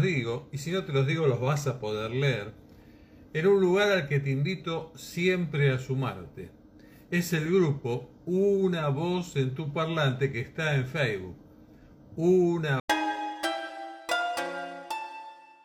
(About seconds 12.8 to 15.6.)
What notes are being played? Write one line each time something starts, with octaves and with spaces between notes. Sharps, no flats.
D#4 G#4 G#5
E4 E5 G5
B4 F5
F3 C#4
A5